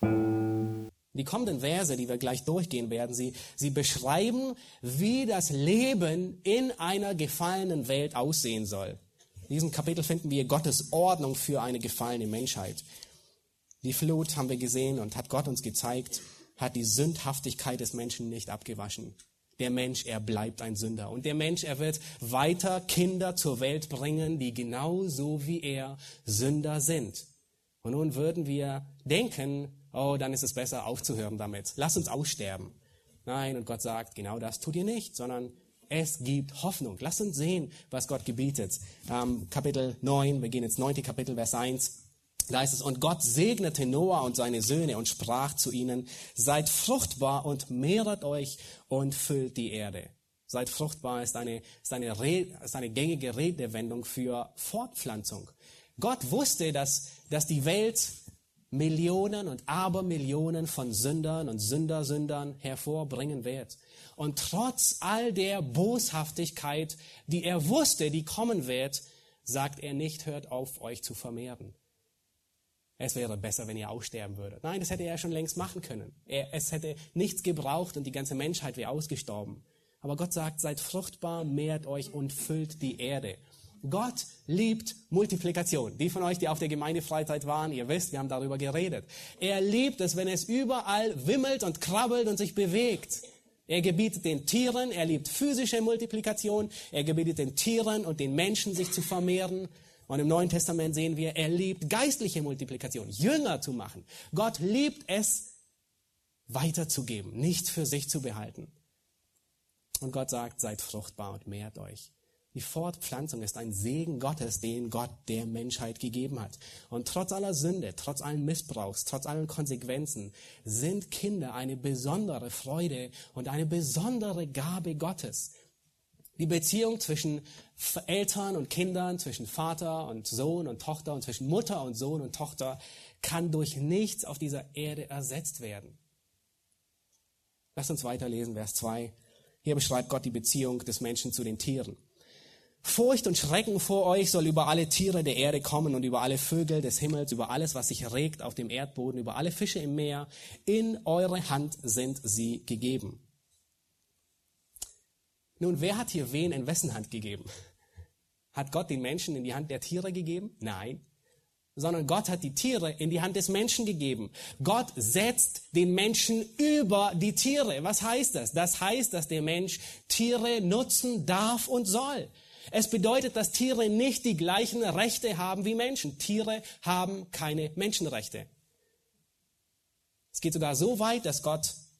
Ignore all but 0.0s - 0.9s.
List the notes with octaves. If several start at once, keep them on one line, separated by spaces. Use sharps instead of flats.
A2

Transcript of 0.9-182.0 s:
Die kommenden Verse, die wir gleich durchgehen werden, sie, sie beschreiben, wie das Leben in einer gefallenen Welt aussehen soll. In diesem Kapitel finden wir Gottes Ordnung für eine gefallene Menschheit. Die Flut haben wir gesehen und hat Gott uns gezeigt, hat die Sündhaftigkeit des Menschen nicht abgewaschen. Der Mensch, er bleibt ein Sünder. Und der Mensch, er wird weiter Kinder zur Welt bringen, die genauso wie er Sünder sind. Und nun würden wir denken, oh, dann ist es besser aufzuhören damit. Lass uns aussterben. Nein, und Gott sagt, genau das tut ihr nicht, sondern es gibt Hoffnung. Lass uns sehen, was Gott gebietet. Ähm, Kapitel 9, wir gehen ins neunte Kapitel, Vers 1. Da ist es, und Gott segnete Noah und seine Söhne und sprach zu ihnen, seid fruchtbar und mehret euch und füllt die Erde. Seid fruchtbar ist eine, ist eine, ist eine gängige Redewendung für Fortpflanzung. Gott wusste, dass, dass die Welt Millionen und Abermillionen von Sündern und Sündersündern hervorbringen wird. Und trotz all der Boshaftigkeit, die er wusste, die kommen wird, sagt er nicht, hört auf, euch zu vermehren. Es wäre besser, wenn ihr aussterben würdet. Nein, das hätte er schon längst machen können. Er, es hätte nichts gebraucht und die ganze Menschheit wäre ausgestorben. Aber Gott sagt, seid fruchtbar, mehrt euch und füllt die Erde. Gott liebt Multiplikation. Die von euch, die auf der Gemeindefreizeit waren, ihr wisst, wir haben darüber geredet. Er liebt es, wenn es überall wimmelt und krabbelt und sich bewegt. Er gebietet den Tieren, er liebt physische Multiplikation, er gebietet den Tieren und den Menschen, sich zu vermehren. Und im Neuen Testament sehen wir, er liebt geistliche Multiplikation, Jünger zu machen. Gott liebt es, weiterzugeben, nicht für sich zu behalten. Und Gott sagt, seid fruchtbar und mehrt euch. Die Fortpflanzung ist ein Segen Gottes, den Gott der Menschheit gegeben hat. Und trotz aller Sünde, trotz allen Missbrauchs, trotz allen Konsequenzen sind Kinder eine besondere Freude und eine besondere Gabe Gottes. Die Beziehung zwischen Eltern und Kindern, zwischen Vater und Sohn und Tochter und zwischen Mutter und Sohn und Tochter kann durch nichts auf dieser Erde ersetzt werden. Lass uns weiterlesen, Vers 2. Hier beschreibt Gott die Beziehung des Menschen zu den Tieren. Furcht und Schrecken vor euch soll über alle Tiere der Erde kommen und über alle Vögel des Himmels, über alles, was sich regt auf dem Erdboden, über alle Fische im Meer. In eure Hand sind sie gegeben. Nun, wer hat hier wen in wessen Hand gegeben? Hat Gott den Menschen in die Hand der Tiere gegeben? Nein. Sondern Gott hat die Tiere in die Hand des Menschen gegeben. Gott setzt den Menschen über die Tiere. Was heißt das? Das heißt, dass der Mensch Tiere nutzen darf und soll. Es bedeutet, dass Tiere nicht die gleichen Rechte haben wie Menschen. Tiere haben keine Menschenrechte. Es geht sogar so weit, dass Gott